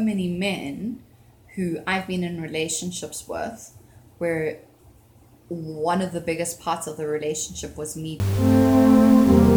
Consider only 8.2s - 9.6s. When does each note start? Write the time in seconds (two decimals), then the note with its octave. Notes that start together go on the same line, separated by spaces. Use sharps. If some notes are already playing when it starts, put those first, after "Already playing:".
Already playing: G2
8.38 A3 C4
9.24 E2 C3 G3 A#3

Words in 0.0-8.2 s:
many men who I've been in relationships with where one of the biggest parts of the relationship was me